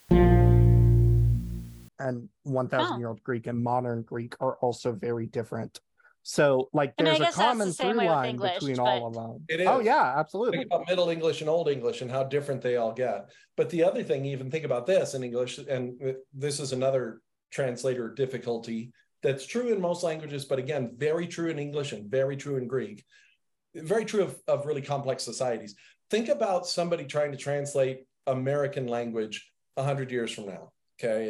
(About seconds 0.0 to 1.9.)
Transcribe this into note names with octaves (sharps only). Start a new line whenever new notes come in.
A#1 A#2 F3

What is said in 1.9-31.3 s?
And 1000 Oh. year old Greek and modern Greek are also very different. So like I mean, I there's a guess the common through line English, between all of them. It Oh yeah, absolutely. think about middle english and old english and how different they all get. But the other thing even think about this in english and this is another translator difficulty that's true in most languages but again very true in english and very true in greek. Very true of, of really complex societies. Think about somebody trying to translate american language 100 years from now okay?